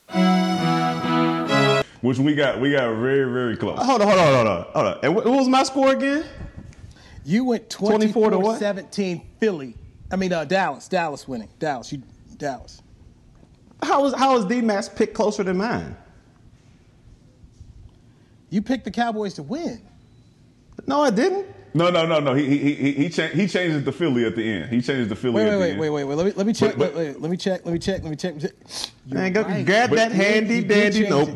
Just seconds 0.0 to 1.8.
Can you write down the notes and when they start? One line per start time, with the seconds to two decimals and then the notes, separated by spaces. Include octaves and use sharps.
0.13 F#3 E4 F#5
0.58 E3 B3 E4
1.02 E3 B3 E4
1.47 C#3 G#3 C#4 E5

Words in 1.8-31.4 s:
which we got we got very very close. Hold on, hold on, hold on, hold on. And what was my score again? You went 24 to what? 17 Philly. I mean uh, Dallas, Dallas winning. Dallas, you Dallas. How was how was D Mac's pick closer than mine? You picked the Cowboys to win. No, I didn't. No, no, no, no. He he he he, cha- he changes the Philly at the end. He changes the Philly. Wait, wait, wait, end. wait, wait, wait. Let me let me check. But, but, wait, let me check. Let me check. Let me check. You're Man, go right. grab but that handy dandy notebook.